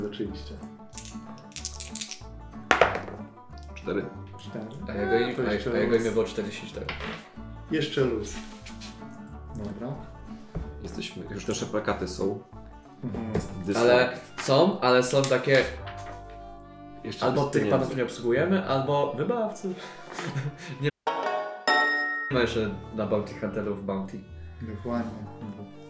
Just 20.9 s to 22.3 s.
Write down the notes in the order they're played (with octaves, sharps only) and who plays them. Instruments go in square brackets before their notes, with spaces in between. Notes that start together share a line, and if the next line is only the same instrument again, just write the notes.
[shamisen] E3 C#4 A#4
G#3 F#4
[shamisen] D4 F#4 A4 [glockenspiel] E6 A#6